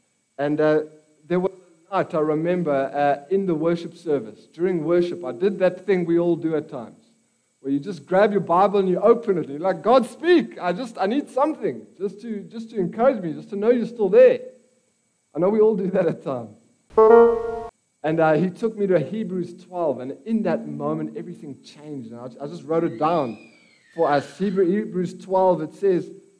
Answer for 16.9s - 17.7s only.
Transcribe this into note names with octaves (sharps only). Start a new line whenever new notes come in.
A3
A#3